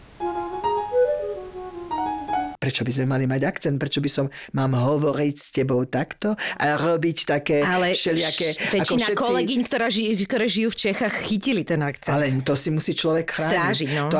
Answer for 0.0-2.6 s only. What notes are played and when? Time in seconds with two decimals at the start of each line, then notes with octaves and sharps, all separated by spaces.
0.20 F4 G#5
0.35 F4 G#5
0.49 F#4 G#5
0.63 G#4 A#5
0.77 G#5
0.91 B4
1.06 D5
1.20 G#4
1.35 F#4
1.53 F#4
1.72 F4
1.91 D#4 A#5
1.98 F#5
2.06 G#5
2.19 D4
2.27 D#4 G#5
2.33 D4 F#5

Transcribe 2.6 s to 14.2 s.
prečo by sme mali mať akcent, prečo by som mám hovoriť s tebou takto a robiť také Ale všelijaké... š- väčšina ktorá ži, ktoré žijú v Čechách, chytili ten akcent. Ale to si musí človek chrániť. Strážiť, no. To